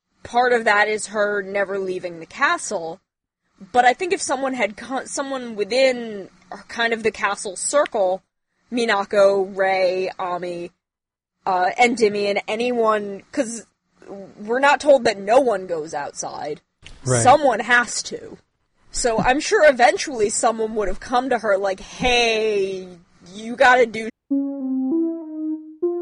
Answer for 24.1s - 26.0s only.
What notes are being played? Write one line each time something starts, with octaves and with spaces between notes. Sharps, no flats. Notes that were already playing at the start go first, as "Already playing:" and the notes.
C#4
C4
E4
D#4
F4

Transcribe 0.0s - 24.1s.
part of that is her never leaving the castle. But I think if someone had someone within kind of the castle circle, Minako, Rei, Ami, uh, Endymion, anyone, because we're not told that no one goes outside. Right. Someone has to. So I'm sure eventually someone would have come to her like, hey, you gotta do